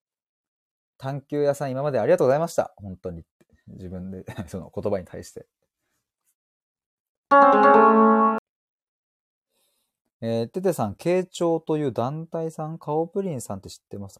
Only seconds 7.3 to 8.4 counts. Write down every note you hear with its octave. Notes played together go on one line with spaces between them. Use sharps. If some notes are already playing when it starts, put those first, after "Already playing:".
C#4
C4
G#3
C#4
A3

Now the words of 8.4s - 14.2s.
えー、ててさん、慶長という団体さん、カオプリンさんって知ってます？